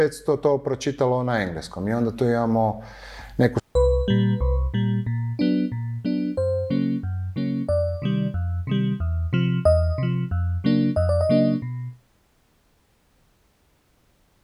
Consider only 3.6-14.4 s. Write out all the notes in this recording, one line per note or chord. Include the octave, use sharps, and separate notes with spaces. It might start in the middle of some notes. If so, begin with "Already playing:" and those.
C2 B4
A#2 G3
C2
A#2 G3
A#2
F#3 B3 D4
A#2
F#3 B3 D4
F#2 C5
C#3 F#3 A#3 C#4
F#2
C#3 F#3 A#3 C#4
F2 D5
C3 D#3 G3
F2
C3 D#3 G3
E2
C3 F3
E2 D#5
C3 F3
F2
C#3 F#3 A#3 D4
F2 D#5
D5
D#5
C#3 F#3 A#3 D4
B2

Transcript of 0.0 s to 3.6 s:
500 to pročitalo na engleskom i onda tu imamo neku